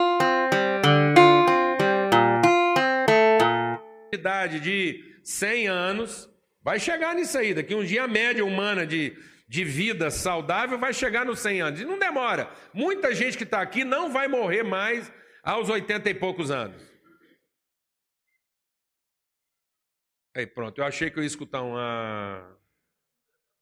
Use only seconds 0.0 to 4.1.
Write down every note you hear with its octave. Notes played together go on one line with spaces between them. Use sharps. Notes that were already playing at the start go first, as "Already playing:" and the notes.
Already playing: F4
C4
G3
D3
F4
C4
G3
A#2
F4
C4
A3
A#2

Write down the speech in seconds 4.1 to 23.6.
idade de 100 anos. Vai chegar nisso aí, daqui um dia a média humana de de vida saudável vai chegar nos 100 anos. E não demora. Muita gente que está aqui não vai morrer mais aos 80 e poucos anos. Aí pronto, eu achei que eu ia escutar uma.